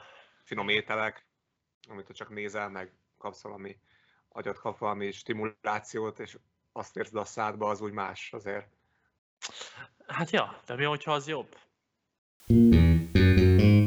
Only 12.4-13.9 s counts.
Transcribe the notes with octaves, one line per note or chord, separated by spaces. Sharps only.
A#2
E2
F#2
F#2
G#2